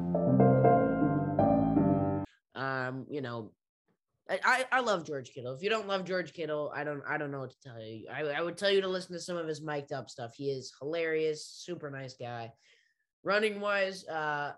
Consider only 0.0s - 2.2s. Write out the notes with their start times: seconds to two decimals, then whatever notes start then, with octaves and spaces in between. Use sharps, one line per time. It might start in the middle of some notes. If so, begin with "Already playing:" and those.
Already playing: F2
0.14 A4 D5
0.27 C3 G3 C4
0.40 C5 F5
0.64 A1 C5 F5
1.01 G2 D3
1.38 A1 D5 G5
1.76 G2 D3